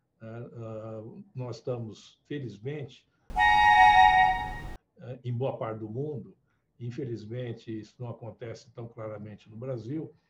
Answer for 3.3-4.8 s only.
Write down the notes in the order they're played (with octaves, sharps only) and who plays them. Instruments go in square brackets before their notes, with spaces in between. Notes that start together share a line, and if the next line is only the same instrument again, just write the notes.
[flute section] F#5 G#5 A#5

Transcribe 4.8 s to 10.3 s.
uh, em boa parte do mundo, infelizmente isso não acontece tão claramente no Brasil,